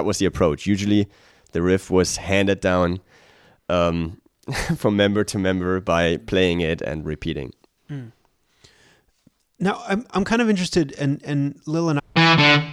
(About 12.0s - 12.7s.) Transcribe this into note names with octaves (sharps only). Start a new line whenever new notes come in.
E3
D3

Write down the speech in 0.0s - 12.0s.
was the approach usually the riff was handed down um from member to member by playing it and repeating. Now, I'm I'm kind of interested, and and Lil and